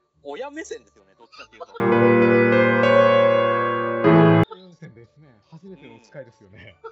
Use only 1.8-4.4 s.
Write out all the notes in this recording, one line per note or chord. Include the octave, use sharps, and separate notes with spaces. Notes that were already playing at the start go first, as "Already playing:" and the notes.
Already playing: A#2 G3 A#3
B4
B4
C5
C#5
A2 E3 A3 G#4